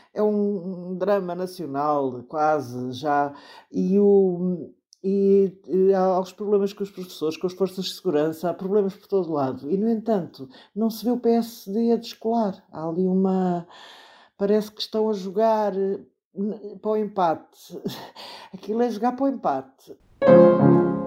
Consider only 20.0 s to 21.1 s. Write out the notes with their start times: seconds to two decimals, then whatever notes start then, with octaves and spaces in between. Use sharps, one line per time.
20.22 C#5
20.27 C#2 C#3 F3 C5
20.59 C#2 C#3 F3